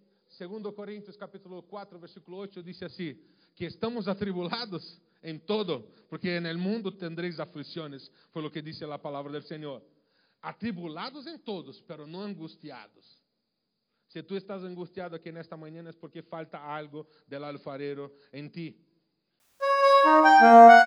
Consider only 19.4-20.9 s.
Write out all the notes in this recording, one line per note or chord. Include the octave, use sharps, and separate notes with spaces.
C#5
C#5
D#4
G5
A#3
F#5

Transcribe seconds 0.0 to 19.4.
segundo Coríntios capítulo 4, versículo 8, diz assim, que estamos atribulados em todo, porque en el mundo tendréis aflições, foi o que disse a palavra do Senhor. Atribulados em todos, pero não angustiados. Se tu estás angustiado aqui nesta manhã é porque falta algo del alfarero em ti.